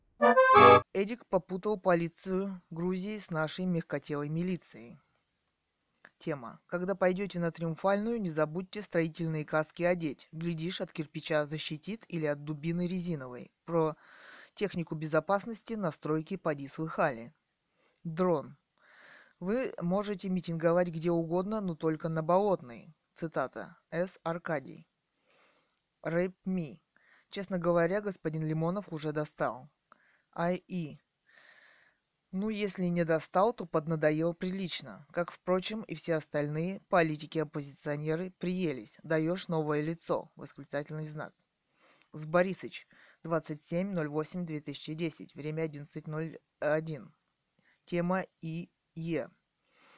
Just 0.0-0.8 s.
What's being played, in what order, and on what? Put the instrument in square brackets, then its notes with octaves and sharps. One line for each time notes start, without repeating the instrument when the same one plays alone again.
[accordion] A#3 B3 D5
C5
G2 B2 G#4 C#6 D6 E6